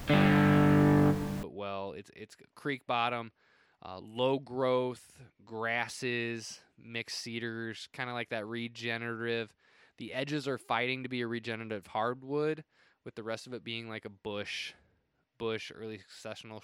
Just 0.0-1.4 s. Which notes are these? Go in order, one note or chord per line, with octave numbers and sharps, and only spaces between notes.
G2 D3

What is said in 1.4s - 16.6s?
it well. It's it's creek bottom, uh, low growth grasses, mixed cedars, kind of like that regenerative. The edges are fighting to be a regenerative hardwood, with the rest of it being like a bush, bush, early successional